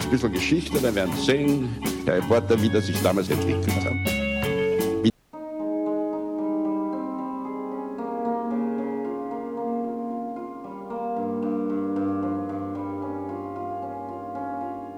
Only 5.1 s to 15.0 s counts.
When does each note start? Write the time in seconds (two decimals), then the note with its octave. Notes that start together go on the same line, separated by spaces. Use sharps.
5.33 D#4
5.59 G#3
5.86 G#3
6.13 D#4
6.38 G3
6.65 G3
6.93 C4
7.18 G3
7.44 G#4
7.71 C#4
7.98 A#3
8.25 A#3
8.51 C#3
8.78 C#3
9.05 F4
9.31 A#3
9.57 A#3
9.84 F4
10.10 F4
10.36 F4
10.64 G3
10.90 A#3
11.16 G2
11.42 G2
11.70 G2
11.96 G2
12.23 F3
12.49 G2
12.75 G3
13.02 C#4
13.29 F4
13.56 F4
13.82 C#4
14.08 F4
14.35 C#4
14.61 F4